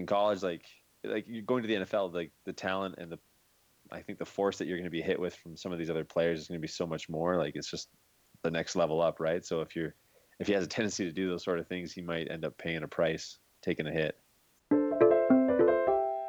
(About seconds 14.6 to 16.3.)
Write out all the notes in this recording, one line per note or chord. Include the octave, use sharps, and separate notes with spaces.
D4 A4 C5
C5 E5
F4 A4 D5
C5 E5
C4 C5 E5
B4 D5
F4 A4
C5 E5
G4 E5 G5